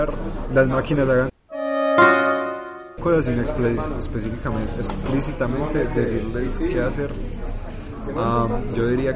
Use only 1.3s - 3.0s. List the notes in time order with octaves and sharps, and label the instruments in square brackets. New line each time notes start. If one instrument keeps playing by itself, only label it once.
[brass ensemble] C#4 D5 D#5
[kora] F4 F#4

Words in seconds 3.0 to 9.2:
cosas sin específicamente, explícitamente decirles qué hacer. yo diría